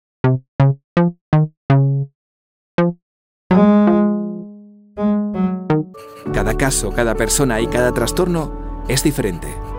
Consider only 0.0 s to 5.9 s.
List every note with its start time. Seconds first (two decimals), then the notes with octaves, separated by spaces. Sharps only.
0.24 C3
0.60 C#3
0.97 F3
1.33 D#3
1.70 C#3
2.78 F3
3.51 F#3 G#3
3.87 F3
4.97 G#3
5.34 F#3
5.70 D#3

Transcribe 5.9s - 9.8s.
Cada caso, cada persona y cada trastorno es diferente,